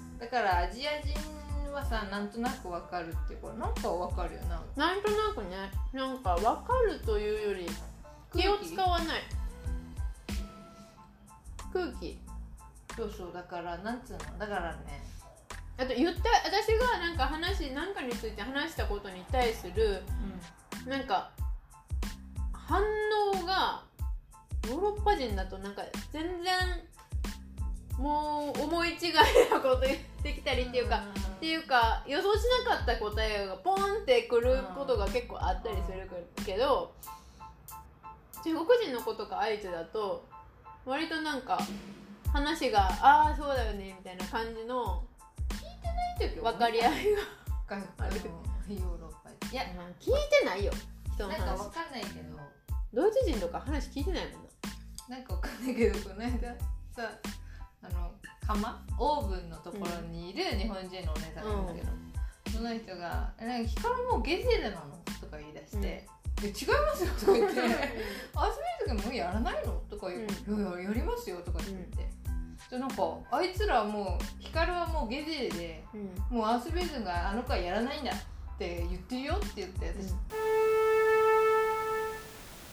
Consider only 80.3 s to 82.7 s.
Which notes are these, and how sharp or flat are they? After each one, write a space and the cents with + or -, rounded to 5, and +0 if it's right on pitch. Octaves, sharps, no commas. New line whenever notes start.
A4 -5 A5 +0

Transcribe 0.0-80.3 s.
だからアジア人はさなんとなくわかるっていうかなんかわかるよな。なんとなくねなんかわかるというより気。を使わない空気。そうそうだからなんつうの？だからね。あと言った私がなんか話なんかについて話したことに対する、うん、なんか反応がヨーロッパ人だとなんか全然もう思い違いなこと言ってきたりっていうか、っていうか予想しなかった答えがポンってくることが結構あったりするけど、中国人の子とか相手だと割となんか話が「ああそうだよね」みたいな感じの聞いてない時分かり合いがあるヨーロッパいや聞いてないよ人の話。なんか分かんないけど。ドイツ人とか話聞いてないもんな。なんか分かんないけどこの間さあの釜？オーブンのところにいる日本人のお姉さんがいるんだけど、うん、その人が「なんか光もうゲゼでなの?」とか言い出して、うん、違いますよ」とか言って「あそれ時もうやらないの?」とか言って「うん、いややりますよ」とか言って。でなんかあいつらもう光はもうゲゼで、もうアースベーズンがあの子はやらないんだって言ってるよって言って私、